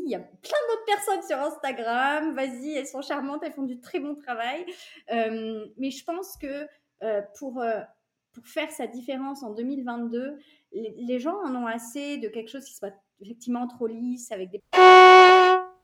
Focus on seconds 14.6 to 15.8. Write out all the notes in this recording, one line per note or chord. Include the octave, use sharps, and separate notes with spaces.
F#4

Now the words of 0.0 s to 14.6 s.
Il y a plein d'autres personnes sur Instagram. Vas-y, elles sont charmantes, elles font du très bon travail. mais je pense que pour pour faire sa différence en 2022, les, gens en ont assez de quelque chose qui soit effectivement trop lisse, avec des